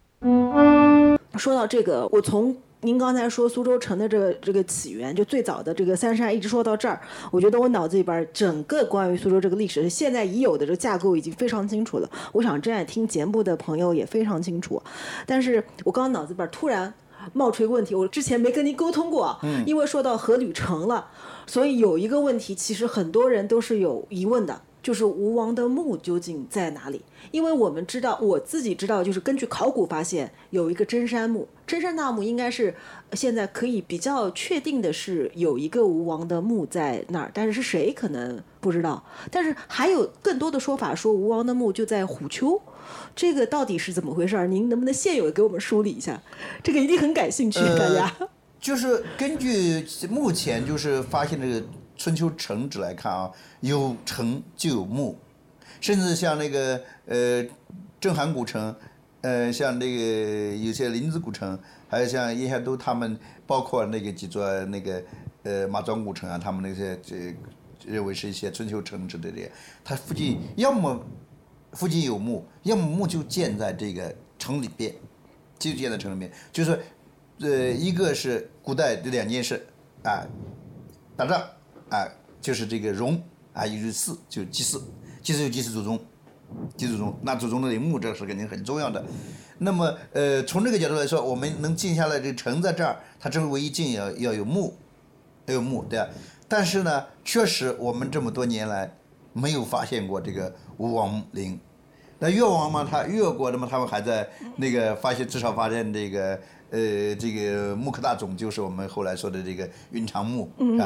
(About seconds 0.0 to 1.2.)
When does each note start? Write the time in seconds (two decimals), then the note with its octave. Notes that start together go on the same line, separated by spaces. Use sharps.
0.24 B3
0.55 D4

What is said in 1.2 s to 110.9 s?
说到这个，我从您刚才说苏州城的这个这个起源，就最早的这个三山，一直说到这儿，我觉得我脑子里边儿整个关于苏州这个历史，现在已有的这个架构已经非常清楚了。我想正在听节目的朋友也非常清楚。但是我刚刚脑子里边儿突然冒出一个问题，我之前没跟您沟通过，嗯，因为说到阖闾城了，所以有一个问题，其实很多人都是有疑问的。就是吴王的墓究竟在哪里？因为我们知道，我自己知道，就是根据考古发现，有一个真山墓，真山大墓应该是呃现在可以比较确定的是有一个吴王的墓在那儿，但是是谁可能不知道。但是还有更多的说法说吴王的墓就在虎丘，这个到底是怎么回事儿？您能不能现有的给我们梳理一下？这个一定很感兴趣，大家。就是根据目前就是发现这个春秋城址来看啊，有城就有墓，甚至像那个呃镇韩古城，呃像那个有些临淄古城，还有像叶夏都他们，包括那个几座那个呃马庄古城啊，他们那些这认为是一些春秋城址的，它附近要么附近有墓，要么墓就建在这个城里边，就建在城里面，就是。呃，一个是古代的两件事，啊，打仗，啊，就是这个荣，啊，也就是祀，就祭祀，祭祀就祭祀祖宗，祭祖宗，那祖宗的陵墓这个是肯定很重要的。那么，呃，从这个角度来说，我们能静下来，这城在这儿，它这唯一静要要有墓，要有墓，对吧？但是呢，确实我们这么多年来没有发现过这个吴王陵。那越王嘛，他越国的嘛，他们还在那个发现，至少发现这个呃这个木刻大冢，就是我们后来说的这个云长墓，是吧？